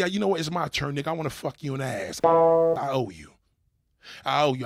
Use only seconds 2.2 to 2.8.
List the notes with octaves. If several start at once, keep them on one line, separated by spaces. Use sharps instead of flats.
E3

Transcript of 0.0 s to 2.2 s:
ah, you know what, it's my turn, nigga. I want to fuck you in the ass.